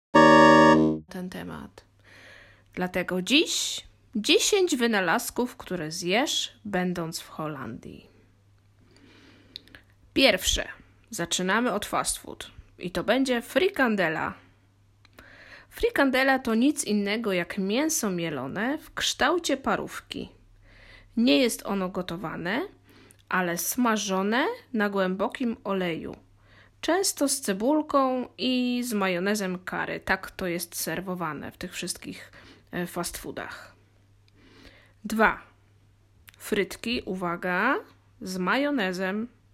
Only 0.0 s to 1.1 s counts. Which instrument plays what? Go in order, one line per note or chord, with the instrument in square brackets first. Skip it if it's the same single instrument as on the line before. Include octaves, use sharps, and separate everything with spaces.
[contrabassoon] D#2 [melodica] C#5 D5 A#5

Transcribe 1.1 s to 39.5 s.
ten temat. Dlatego dziś 10 wynalazków, które zjesz, będąc w Holandii. Pierwsze. Zaczynamy od fast food. I to będzie frikandela. Frikandela to nic innego jak mięso mielone w kształcie parówki. Nie jest ono gotowane, ale smażone na głębokim oleju. Często z cebulką i z majonezem kary. Tak to jest serwowane w tych wszystkich e, fast foodach. Dwa. Frytki, uwaga, z majonezem.